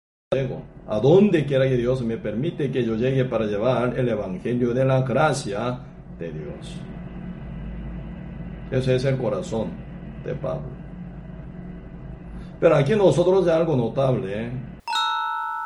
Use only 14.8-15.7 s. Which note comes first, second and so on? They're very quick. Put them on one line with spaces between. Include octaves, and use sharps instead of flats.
A#5 A5 F#6 E6